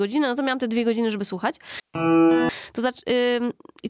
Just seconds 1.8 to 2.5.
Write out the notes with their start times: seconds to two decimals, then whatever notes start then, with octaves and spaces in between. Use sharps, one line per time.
1.95 E3
2.31 B3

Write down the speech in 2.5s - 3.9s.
to zac- i